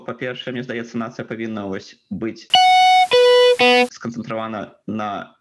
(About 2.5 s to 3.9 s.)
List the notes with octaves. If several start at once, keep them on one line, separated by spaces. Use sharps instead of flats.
F#5
B4
B3